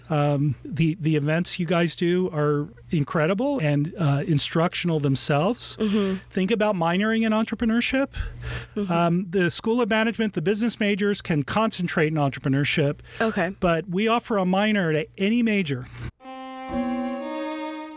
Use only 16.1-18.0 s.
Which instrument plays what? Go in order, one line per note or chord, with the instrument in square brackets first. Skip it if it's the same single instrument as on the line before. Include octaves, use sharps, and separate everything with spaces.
[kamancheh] C4
[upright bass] B3 E4 [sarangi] C#5
[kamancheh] D#4